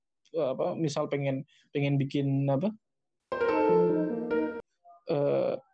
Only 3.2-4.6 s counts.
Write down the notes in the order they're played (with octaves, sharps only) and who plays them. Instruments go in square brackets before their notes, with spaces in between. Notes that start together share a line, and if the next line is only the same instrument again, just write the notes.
[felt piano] C5
A#4
[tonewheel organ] D#4 [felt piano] A4
[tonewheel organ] F3
D#4
A#3
[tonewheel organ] D#4 [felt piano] A#4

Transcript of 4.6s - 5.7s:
uh,